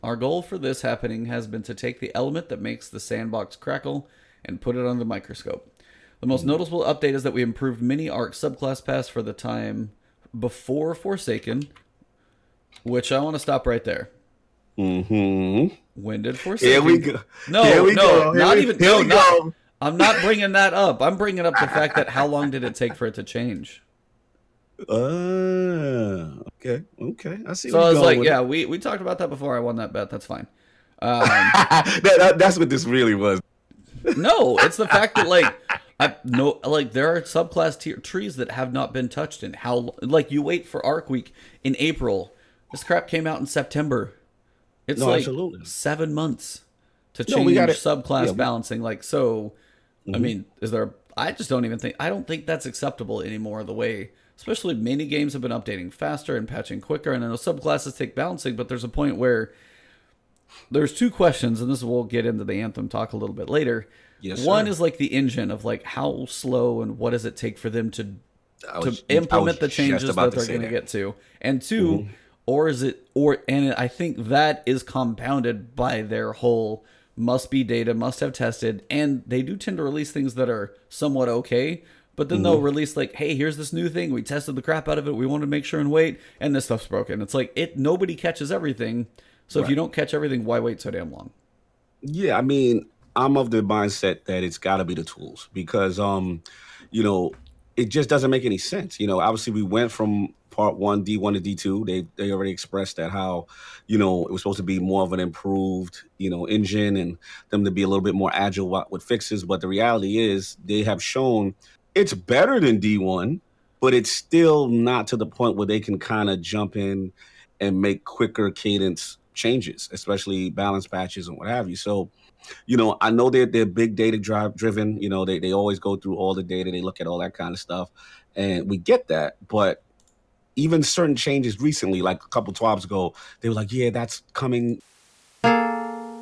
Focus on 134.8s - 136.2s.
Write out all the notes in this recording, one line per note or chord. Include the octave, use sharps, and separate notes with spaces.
A#3 G#4 A4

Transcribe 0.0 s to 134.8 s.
Our goal for this happening has been to take the element that makes the sandbox crackle and put it under the microscope. The most noticeable update is that we improved mini Arc subclass pass for the time before Forsaken, which I want to stop right there. Mm-hmm. When did Forsaken? Here we go. No, Here we no, go. Not we- even. here No, we not. I'm not bringing that up. I'm bringing up the fact that how long did it take for it to change? Uh, okay, okay. I see. So I was like, yeah, we, we talked about that before. I won that bet. That's fine. Um. That- that- that's what this really was. No, it's the fact that like I no like there are subclass tier trees that have not been touched in how like you wait for Arc Week in April. This crap came out in September. It's No, like absolutely. seven months to No, change we gotta- subclass yeah, we- balancing. Like so, I Mm-hmm. mean, is there? I just don't even think I don't think that's acceptable anymore. The way, especially many games have been updating faster and patching quicker, and I know subclasses take balancing, but there's a point where there's two questions, and this we'll get into the anthem talk a little bit later. Yes, One sir. is like the engine of like how slow and what does it take for them to I to implement the changes that they're going to get to, and 2 or is it or and I think that is compounded by their whole must be data, must have tested, and they do tend to release things that are somewhat okay. But then they'll release like, "Hey, here's this new thing. We tested the crap out of it. We want to make sure and wait, and this stuff's broken." It's like it. Nobody catches everything, so if you don't catch everything, why wait so damn long? Yeah, I mean, I'm of the mindset that it's got to be the tools because, um, you know, it just doesn't make any sense. You know, obviously we went from part one, D1 to D2. They they already expressed that how, you know, it was supposed to be more of an improved, you know, engine and them to be a little bit more agile with fixes. But the reality is they have shown it's better than D1, but it's still not to the point where they can kind of jump in and make quicker cadence changes, especially balance patches and what have you. So, you know, I know they're they're big data drive driven. You know, they they always go through all the data, they look at all that kind of stuff, and we get that. But even certain changes recently, like a couple twabs ago, they were like, "Yeah, that's coming."